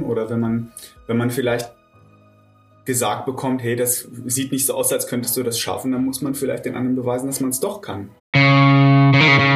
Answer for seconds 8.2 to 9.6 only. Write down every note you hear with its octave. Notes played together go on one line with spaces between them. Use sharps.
C#3
C#3
D#3
C#3
C#3